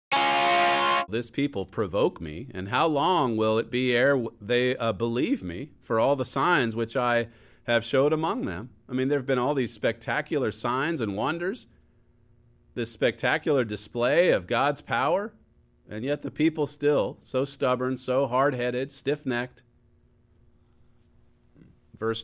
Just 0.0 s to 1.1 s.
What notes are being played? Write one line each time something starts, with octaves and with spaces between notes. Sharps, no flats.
C#4 F4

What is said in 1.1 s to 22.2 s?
this people provoke me? And how long will it be ere they uh, believe me for all the signs which I have showed among them? I mean, there have been all these spectacular signs and wonders, this spectacular display of God's power, and yet the people still so stubborn, so hard headed, stiff necked. Verse